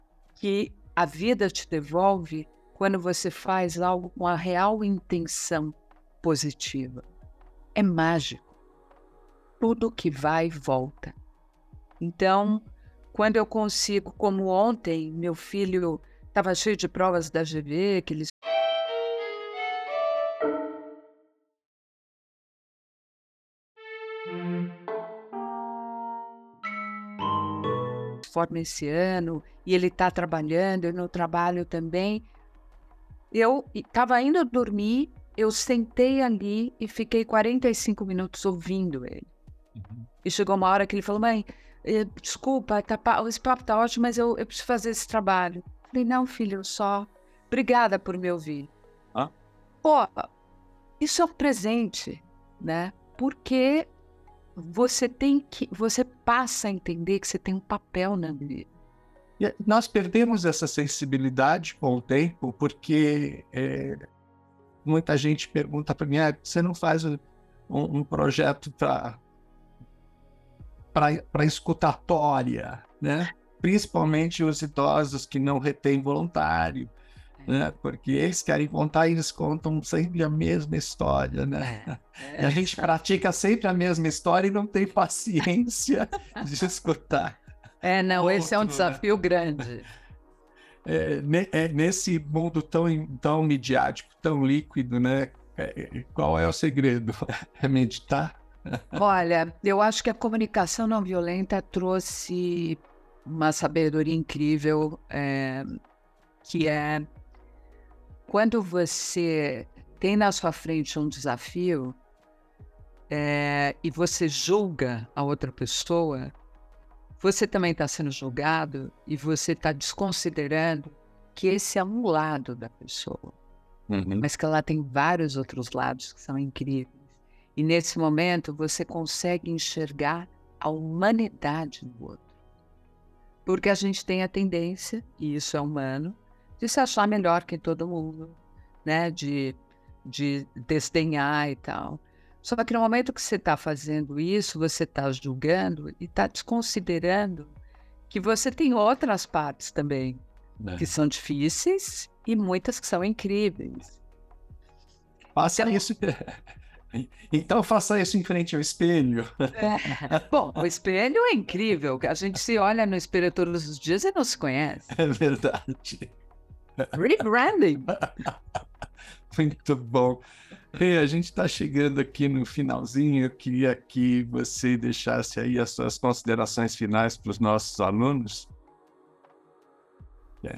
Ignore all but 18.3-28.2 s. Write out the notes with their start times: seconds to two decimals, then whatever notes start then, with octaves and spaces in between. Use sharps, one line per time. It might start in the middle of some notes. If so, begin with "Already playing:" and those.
18.42 E5 G5
18.87 A#4
19.18 G#4
19.53 A4 F#5
19.86 D5 E5
20.41 D4 D#4 A4 D#5
23.75 A4
24.24 F3
24.88 A3
25.33 A#3 G4
26.63 G#3 E6 B6 C#7
27.19 G2 D#3 A5 B5 C6
27.64 B2 A4 B4 C#6